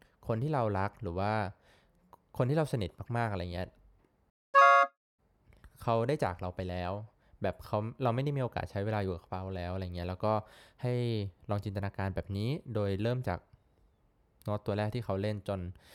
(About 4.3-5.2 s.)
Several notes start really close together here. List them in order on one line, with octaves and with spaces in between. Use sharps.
C#5 D#6 F5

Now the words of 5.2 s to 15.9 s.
เขาได้จากเราไปแล้วแบบเขาเราไม่ได้มีโอกาสใช้เวลาอยู่กับเขาแล้วอะไรเงี้ยแล้วก็ให้ลองจินตนาการแบบนี้โดยเริ่มจากโน้ตตัวแรกที่เขาเล่นจน